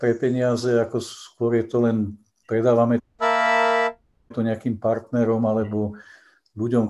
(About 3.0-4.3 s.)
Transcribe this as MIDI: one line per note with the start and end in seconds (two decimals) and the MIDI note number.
3.21 3.87 58
3.21 3.87 70
3.21 3.87 76
3.21 3.87 81
3.21 3.87 83
3.21 3.87 88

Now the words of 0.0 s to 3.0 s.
pre peniaze, ako skôr je to len, predávame